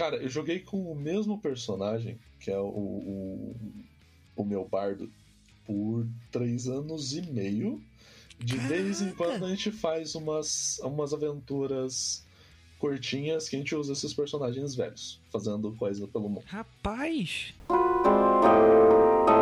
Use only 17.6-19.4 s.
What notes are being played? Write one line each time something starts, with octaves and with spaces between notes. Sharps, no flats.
F4 F#4 B4
G#3 C4 C5 D5
A2 A#3 G4 D#5
A#4
A2 A4 D#5